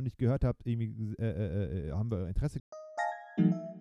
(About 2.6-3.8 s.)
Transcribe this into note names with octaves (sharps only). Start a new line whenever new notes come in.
D#5
D#5 F5 G#5 A5 A#6
G#6
E3 F#3 A3 D#4 F#4
E5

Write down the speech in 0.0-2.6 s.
nicht gehört habt, irgendwie äh, haben wir Interesse